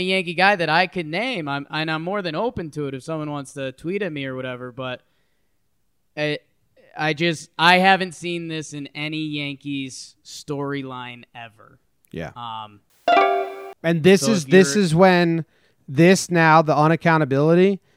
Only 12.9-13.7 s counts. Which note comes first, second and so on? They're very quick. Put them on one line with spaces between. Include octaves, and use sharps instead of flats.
F5 E5 G4 C#5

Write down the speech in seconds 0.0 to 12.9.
Yankee guy that I could name. I'm and I'm more than open to it if someone wants to tweet at me or whatever. But I, I just I haven't seen this in any Yankees storyline ever. Yeah. Um,